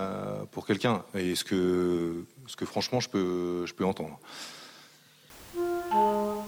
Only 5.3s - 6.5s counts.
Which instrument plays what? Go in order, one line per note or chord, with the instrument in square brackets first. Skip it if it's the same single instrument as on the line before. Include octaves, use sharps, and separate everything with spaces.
[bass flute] F4
[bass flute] G#3 [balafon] A5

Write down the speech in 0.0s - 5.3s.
pour quelqu'un. Et ce que ce que franchement, je peux je peux entendre.